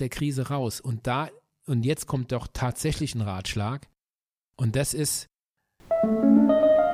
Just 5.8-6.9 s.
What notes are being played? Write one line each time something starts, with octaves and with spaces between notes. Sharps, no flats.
E5
A3
C#4
D4
D#5
D#5
F5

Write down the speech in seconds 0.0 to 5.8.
der Krise raus. Und da, und jetzt kommt doch tatsächlich ein Ratschlag. Und das ist,